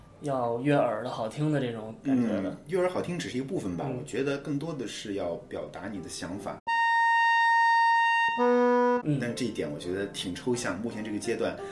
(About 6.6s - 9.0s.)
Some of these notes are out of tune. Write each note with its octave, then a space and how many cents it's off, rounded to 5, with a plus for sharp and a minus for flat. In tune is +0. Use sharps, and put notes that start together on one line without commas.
A#5 -15
B3 -15